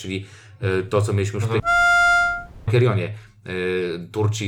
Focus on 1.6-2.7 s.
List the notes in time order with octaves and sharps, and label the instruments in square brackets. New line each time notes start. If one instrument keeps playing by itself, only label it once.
[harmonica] F5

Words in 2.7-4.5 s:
w Tekerionie. Y, Turci